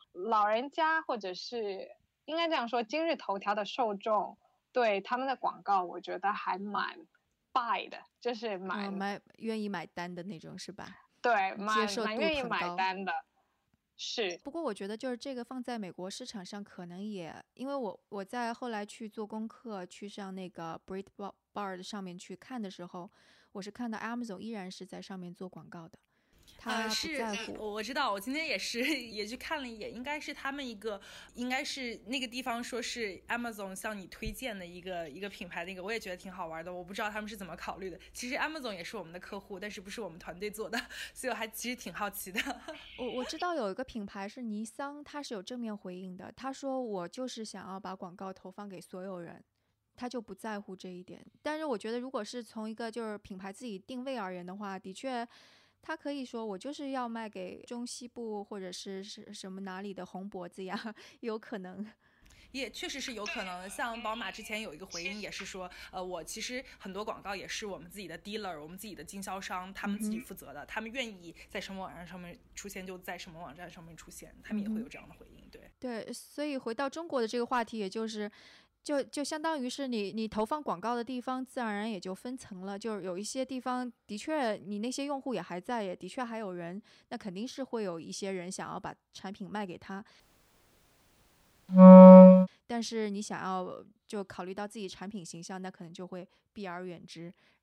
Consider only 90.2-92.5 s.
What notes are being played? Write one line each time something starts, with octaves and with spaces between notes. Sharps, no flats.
F#3